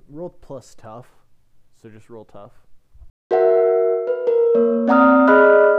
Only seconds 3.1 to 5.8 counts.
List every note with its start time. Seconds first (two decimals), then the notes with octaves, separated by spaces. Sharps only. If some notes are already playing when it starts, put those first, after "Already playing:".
3.31 F#4 A#4 E5 F#5
4.07 B4
4.27 A#4
4.55 A#3 C#5
4.88 C4 D5 F#5 A#5 D#6 F6
5.28 G#4 D5 D#5 B5 F6 F#6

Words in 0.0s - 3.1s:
Roll plus tough. So just roll tough.